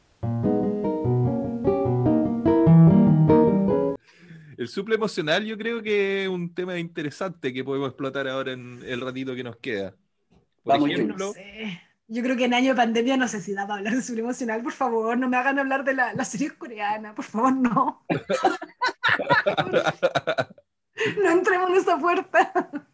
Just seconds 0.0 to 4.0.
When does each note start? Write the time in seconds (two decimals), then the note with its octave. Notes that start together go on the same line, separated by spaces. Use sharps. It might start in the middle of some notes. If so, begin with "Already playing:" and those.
0.23 A#2
0.43 G#3 B3 D#4
0.63 G#3
0.84 D#4 A#4
1.04 B2
1.25 A#3 C#4
1.44 A#3
1.64 C#4 G4
1.85 B2
2.06 A#3 D#4
2.25 A#3
2.46 E4 A#4
2.67 E3
2.87 G3 A#3
3.07 D#3
3.28 A#3 D#4 A#4
3.47 G3
3.68 C#4 E4 G#4 B4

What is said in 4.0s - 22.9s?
El suple emocional yo creo que es un tema interesante que podemos explotar ahora en el ratito que nos queda. Por Vamos, ejemplo, No sé. Yo creo que en año de pandemia no sé si da para hablar de su emocional, por favor, no me hagan hablar de la, la serie coreana, por favor, no. no entremos en esa puerta.